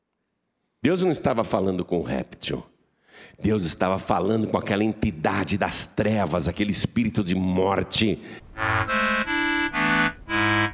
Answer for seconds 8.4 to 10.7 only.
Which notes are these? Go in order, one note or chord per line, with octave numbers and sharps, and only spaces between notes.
F#2 A2
G#3 A3 C5 E6
D4 E4
E3 A3 B3 D4 B4
G#2 G#3 E4